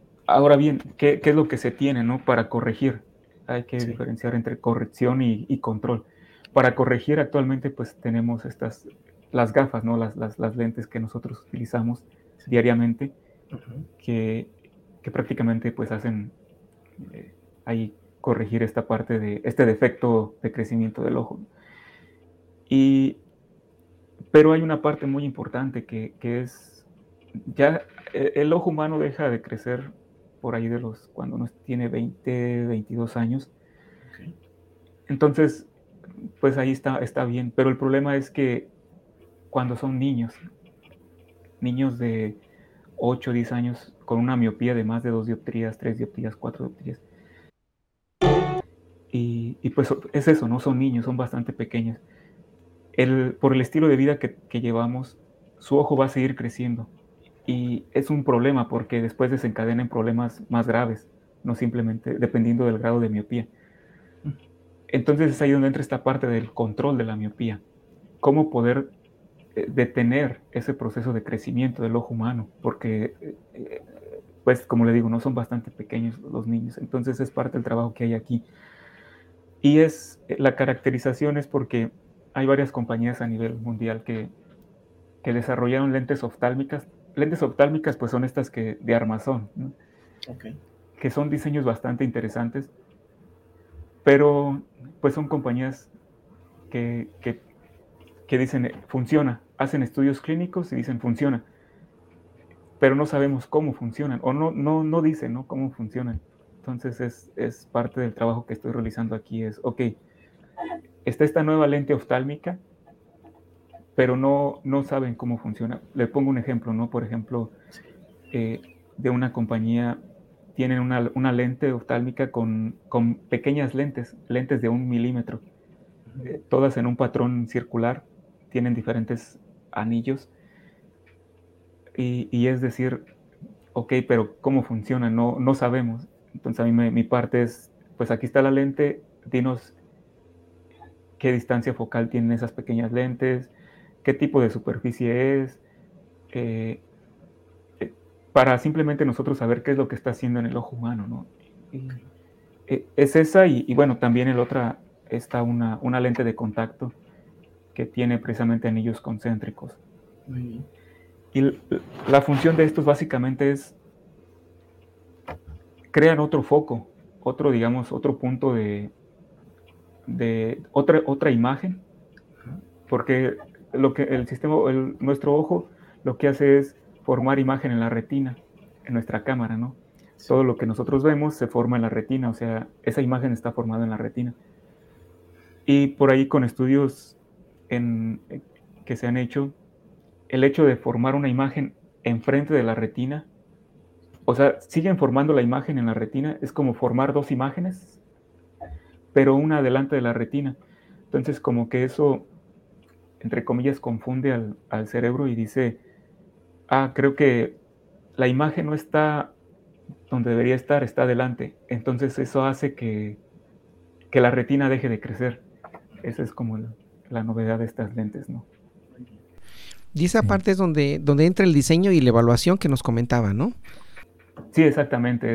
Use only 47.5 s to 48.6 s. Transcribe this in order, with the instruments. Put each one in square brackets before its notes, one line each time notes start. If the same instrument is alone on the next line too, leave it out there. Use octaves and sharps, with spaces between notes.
[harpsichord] D3 F3 F4 [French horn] F#4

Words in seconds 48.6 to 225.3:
y, y, pues es eso, no son niños, son bastante pequeños. El, por el estilo de vida que, que, llevamos, su ojo va a seguir creciendo. Y es un problema porque después desencadena problemas más graves, no simplemente dependiendo del grado de miopía. Entonces es ahí donde entra esta parte del control de la miopía. Cómo poder eh, detener ese proceso de crecimiento del ojo humano, porque, eh, pues como le digo, no son bastante pequeños los niños. Entonces es parte del trabajo que hay aquí y es, eh, la caracterización es porque hay varias compañías a nivel mundial que, que desarrollaron lentes oftálmicas. Lentes oftálmicas pues son estas que de armazón, que son diseños bastante interesantes, pero pues son compañías que, que, que dicen funciona, hacen estudios clínicos y dicen funciona, pero no sabemos cómo funcionan, o no, no, no dicen ¿no? cómo funcionan. Entonces es, es, parte del trabajo que estoy realizando aquí, es, ok, está esta nueva lente oftálmica, pero no, no saben cómo funciona. Le pongo un ejemplo, ¿no? Por ejemplo, eh, de una compañía, tienen una, una lente oftálmica con, con, pequeñas lentes, lentes de un milímetro, eh, todas en un patrón circular, tienen diferentes anillos, y, y es decir, ok, pero ¿cómo funciona? No, no sabemos. Entonces a mí mi parte es, pues aquí está la lente, dinos qué distancia focal tienen esas pequeñas lentes, qué tipo de superficie es, eh, para simplemente nosotros saber qué es lo que está haciendo en el ojo humano, ¿no? Eh, es esa y, bueno, también el otra está una, una, lente de contacto que tiene precisamente anillos concéntricos. Y la función de estos básicamente es crean otro foco, otro, digamos, otro punto de, de otra, otra imagen, porque lo que el sistema, nuestro ojo lo que hace es formar imagen en la retina, en nuestra cámara, ¿no? Todo lo que nosotros vemos se forma en la retina, o sea, esa imagen está formada en la retina. Y por ahí con estudios en, que se han hecho, el hecho de formar una imagen enfrente de la retina o sea, siguen formando la imagen en la retina, es como formar dos imágenes, pero una delante de la retina. Entonces, como que eso, entre comillas, confunde al, cerebro y dice, ah, creo que la imagen no está donde debería estar, está delante. Entonces eso hace que, que la retina deje de crecer. Esa es como la, la novedad de estas lentes, ¿no? Y esa parte es donde, donde entra el diseño y la evaluación que nos comentaba, ¿no? Sí, exactamente.